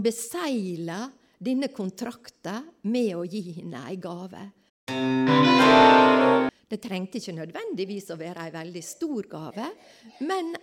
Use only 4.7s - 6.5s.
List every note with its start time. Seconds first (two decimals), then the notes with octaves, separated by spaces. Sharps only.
4.88 C3
5.28 D3 B4
5.45 F4 B4
5.59 A3 D4 D#4 F4 A#4 C5 E5 G5
6.19 A#4 C#5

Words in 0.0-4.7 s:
besegla denne kontrakta med å gi henne ei gave.